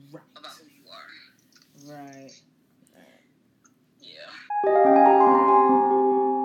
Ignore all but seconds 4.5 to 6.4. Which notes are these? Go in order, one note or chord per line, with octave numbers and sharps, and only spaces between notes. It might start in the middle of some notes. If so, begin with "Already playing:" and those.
Already playing: G#5
G4 D#5
F5
C#4 G5
G#5
G4 A#5
C6
C4
A#5
G4 G#5
C4
G4
C4